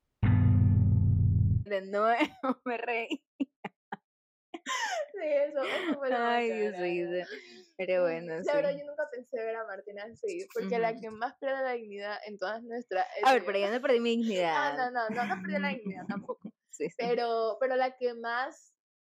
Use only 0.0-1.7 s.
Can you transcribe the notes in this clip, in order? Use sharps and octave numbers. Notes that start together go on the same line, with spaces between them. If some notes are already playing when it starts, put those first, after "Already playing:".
D#1 G2 B2 B3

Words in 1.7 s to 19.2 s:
de nuevo me reí. Sí, eso, Ay, Dios mío. Pero bueno, La verdad, yo nunca pensé ver a Martina así, porque la que más pierde la dignidad en todas nuestras... A ver, pero yo no perdí mi dignidad. Ah, no, no, no, no perdió la dignidad tampoco. Sí, sí. Pero, pero la que más